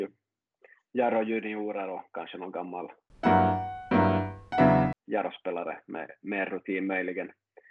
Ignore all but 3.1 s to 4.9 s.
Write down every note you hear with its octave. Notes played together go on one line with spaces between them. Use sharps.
G2 F#3 A#3 E4 F#5
G2 F#3 A#3 E4
F#5
E2 C#3 F#3 B3 D4 E5